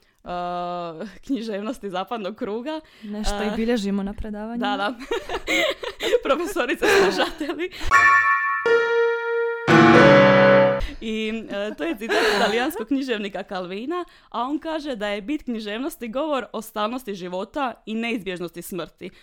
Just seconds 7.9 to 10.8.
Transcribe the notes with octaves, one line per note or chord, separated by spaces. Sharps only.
C#6 E6 F6 A6 A#6 D7
A#4
D2 A#2 E3 F#6
C2 D3 B4 C#5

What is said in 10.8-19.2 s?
I e, to je citat italijanskog književnika Kalvina, a on kaže da je bit književnosti govor o stalnosti života i neizbježnosti smrti.